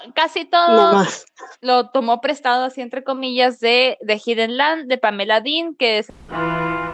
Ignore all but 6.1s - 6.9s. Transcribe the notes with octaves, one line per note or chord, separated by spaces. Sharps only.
E3 F4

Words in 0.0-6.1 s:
casi todo lo tomó prestado, así entre comillas, de The Hidden Land, de Pamela Dean, que es